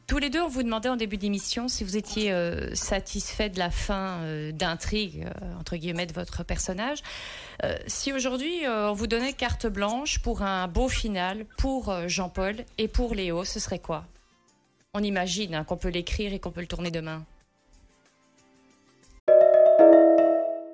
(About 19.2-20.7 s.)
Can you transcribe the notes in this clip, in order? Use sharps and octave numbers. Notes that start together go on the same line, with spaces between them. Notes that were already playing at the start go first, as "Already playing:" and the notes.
F#4 B4 D5 D#5
E5
D#5
E5
E4 G#4 B4 D5 D#5 F5
E5
E5